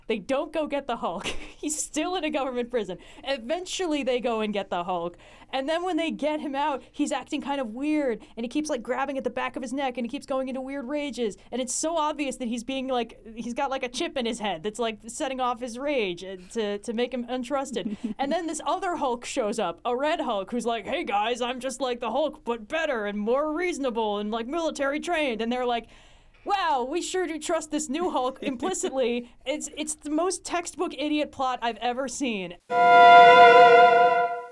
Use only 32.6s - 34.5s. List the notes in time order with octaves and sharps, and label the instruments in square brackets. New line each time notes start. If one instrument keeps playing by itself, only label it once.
[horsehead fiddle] B4 F5